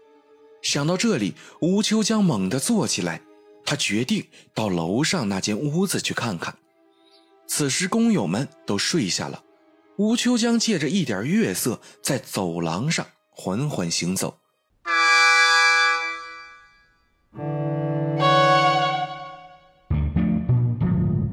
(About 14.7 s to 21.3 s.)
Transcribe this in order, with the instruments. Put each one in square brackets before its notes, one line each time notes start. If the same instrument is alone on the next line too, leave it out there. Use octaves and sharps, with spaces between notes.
[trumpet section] E4 B4 G#5 D6
[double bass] D3 E3
[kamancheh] C#5 [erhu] F#5
[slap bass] D2 G2
F3 A3 D4
A#2
D1 G1 C#2 F3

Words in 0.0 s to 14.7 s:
想到这里，吴秋江猛地坐起来。他决定到楼上那间屋子去看看。此时，工友们都睡下了。吴秋江借着一点月色，在走廊上缓缓行走，